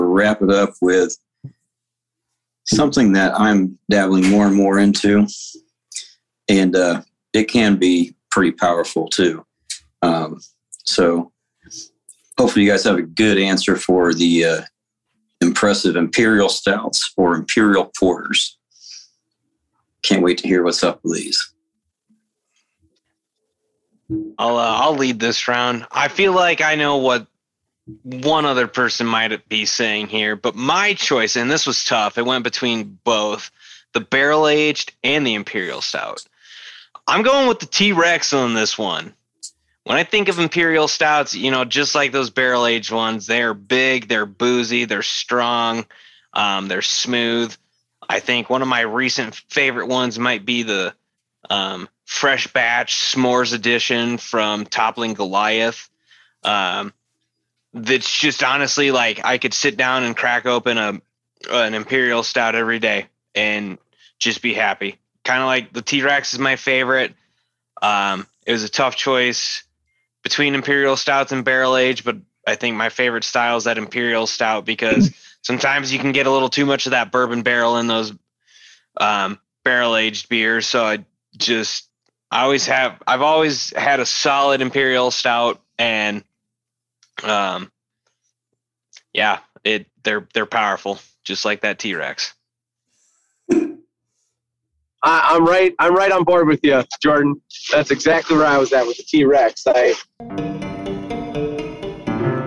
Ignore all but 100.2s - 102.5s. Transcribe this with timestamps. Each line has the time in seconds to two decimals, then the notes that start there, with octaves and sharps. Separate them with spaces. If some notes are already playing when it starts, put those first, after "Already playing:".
Already playing: A#3
100.30 G2
100.38 D#3
100.62 G2 D4
100.86 G2 G3
101.10 A#3
101.35 D3
101.59 D#4
101.83 G3
102.07 A2 D4
102.20 A#2
102.24 C3